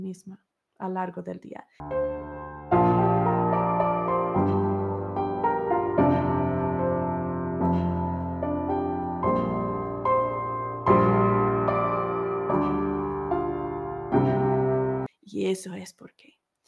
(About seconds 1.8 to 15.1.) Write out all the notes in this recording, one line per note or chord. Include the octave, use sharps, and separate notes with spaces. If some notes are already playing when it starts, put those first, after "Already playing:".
Already playing: D2 D3
C5
A#1 A#2 F3 F4 F5
G4 G5
A#4 A#5
D5 D6
D5 D6
C5 C6
G1 G2 G3 G4 G5
G4 G5
A#4 A#5
F4 F5
F1 F2 C3 F3 D4 D5
C5
F1 F2 F3
D4 D5
G4 G5
A#1 A#2 G3 C5 C6
C5 C6
A#1 A#2 G3 C5 C6
D5 D6
D2 D3 G3 D5 D6
F4 F5
C2 C3 G3 G4 G5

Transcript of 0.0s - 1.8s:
misma a lo largo del día.